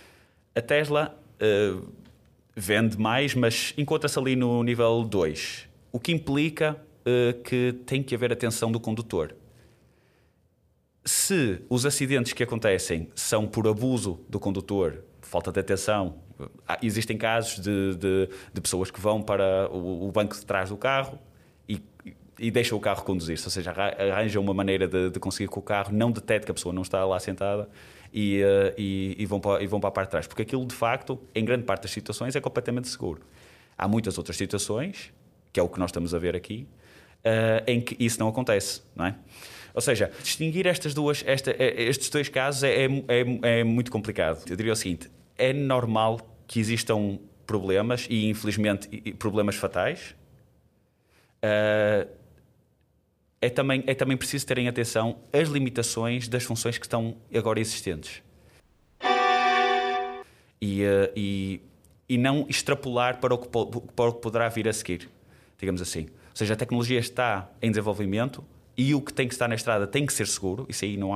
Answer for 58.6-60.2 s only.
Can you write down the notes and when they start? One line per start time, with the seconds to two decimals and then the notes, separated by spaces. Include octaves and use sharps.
59.02 B3 F#4 G4 D6 A6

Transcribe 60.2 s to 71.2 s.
e, uh, e, e não extrapolar para o, que, para o que poderá vir a seguir, digamos assim. Ou seja, a tecnologia está em desenvolvimento, e o que tem que estar na estrada tem que ser seguro, isso aí não